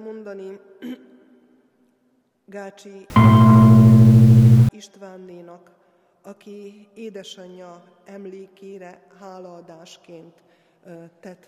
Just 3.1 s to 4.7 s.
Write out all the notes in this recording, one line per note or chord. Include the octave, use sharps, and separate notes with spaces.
B1 A2 C6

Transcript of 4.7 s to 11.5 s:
Istvánnénak, aki édesanyja emlékére hálaadásként tett